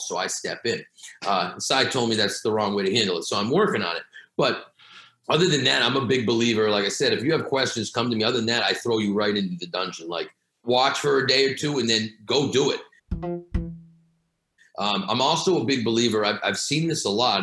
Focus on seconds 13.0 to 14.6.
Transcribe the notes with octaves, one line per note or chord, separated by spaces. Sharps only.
E3
F3
E3